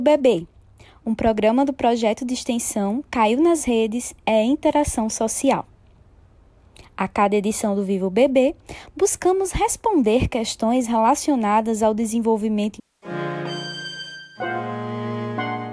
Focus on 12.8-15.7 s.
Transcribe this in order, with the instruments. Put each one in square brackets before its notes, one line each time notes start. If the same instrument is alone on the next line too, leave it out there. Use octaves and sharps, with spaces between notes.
[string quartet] D3 F3 G#3
G6
[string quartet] A#2 G#3 [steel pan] F4 C5 F#5
[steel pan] D4 F#5 C6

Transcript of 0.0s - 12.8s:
Bebê, um programa do projeto de extensão Caiu nas Redes é Interação Social. A cada edição do Vivo Bebê, buscamos responder questões relacionadas ao desenvolvimento